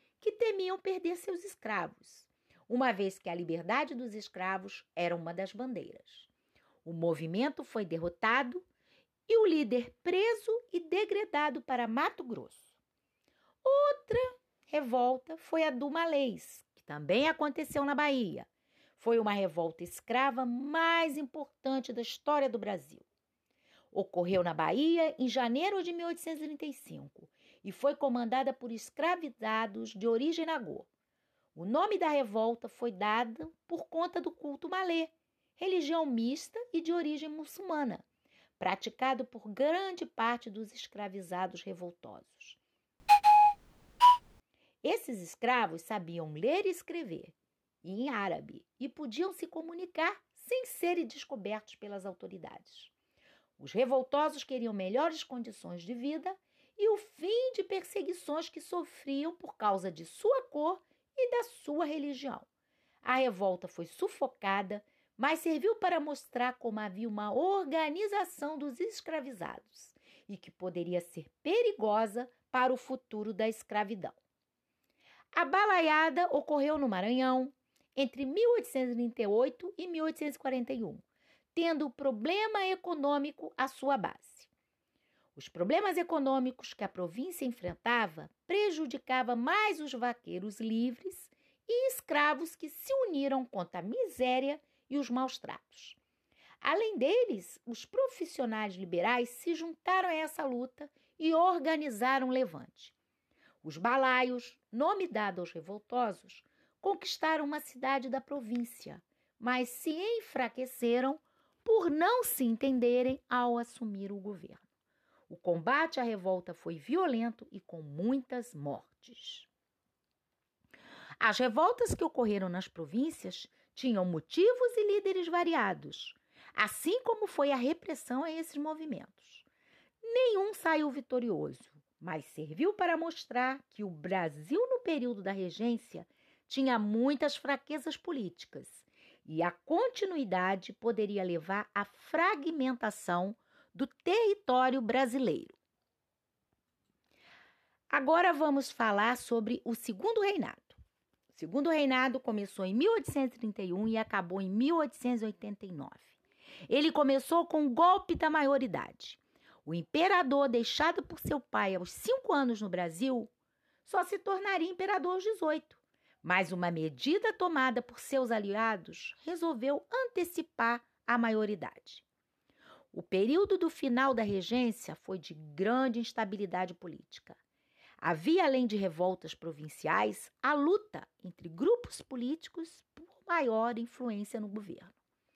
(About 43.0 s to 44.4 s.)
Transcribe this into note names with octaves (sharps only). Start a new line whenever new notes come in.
G#5
G#5
B5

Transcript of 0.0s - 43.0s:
que temiam perder seus escravos, uma vez que a liberdade dos escravos era uma das bandeiras. O movimento foi derrotado e o líder preso e degradado para Mato Grosso. Outra revolta foi a do Malês, que também aconteceu na Bahia. Foi uma revolta escrava mais importante da história do Brasil. Ocorreu na Bahia em janeiro de 1835 e foi comandada por escravizados de origem nagô. O nome da revolta foi dado por conta do culto malê, religião mista e de origem muçulmana, praticado por grande parte dos escravizados revoltosos.